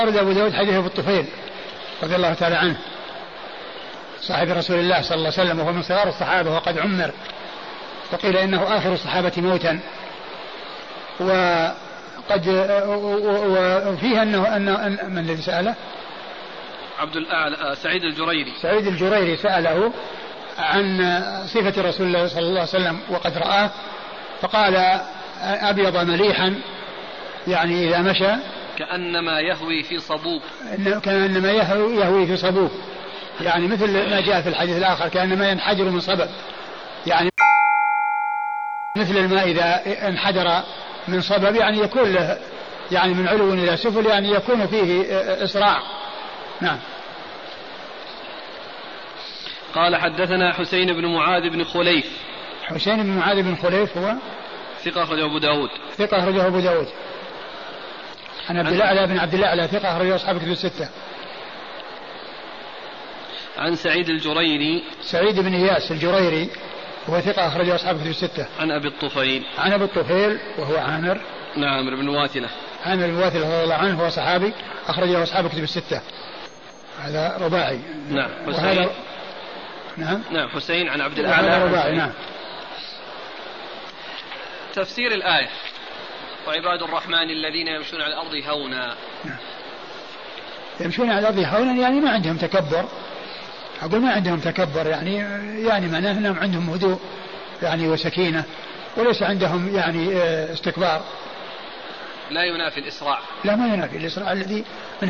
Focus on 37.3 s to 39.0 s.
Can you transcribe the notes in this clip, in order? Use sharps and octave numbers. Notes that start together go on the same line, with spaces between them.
G#5 A5 F6 C7 D7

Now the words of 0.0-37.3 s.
ورد أبو داود حديث أبو الطفيل رضي الله تعالى عنه. صاحب رسول الله صلى الله عليه وسلم وهو من صغار الصحابة وقد عمر. وقيل إنه آخر الصحابة موتا. وقد وفيها أنه أن من الذي سأله؟ عبد الأعلى سعيد الجريري. سعيد الجريري سأله عن صفة رسول الله صلى الله عليه وسلم وقد رآه فقال أبيض مليحا يعني إذا مشى. كأنما يهوي في صبوب. كأنما يهوي, يهوي في صبوب. يعني مثل ما جاء في الحديث الآخر كأنما ينحدر من صبب. يعني